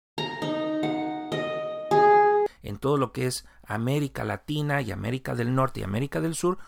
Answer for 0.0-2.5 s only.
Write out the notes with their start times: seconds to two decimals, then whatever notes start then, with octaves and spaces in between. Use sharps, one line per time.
0.18 A#5
0.42 D#4
0.83 F#5
1.32 D#5
1.91 G#4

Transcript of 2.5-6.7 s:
en todo lo que es América Latina y América del Norte y América del Sur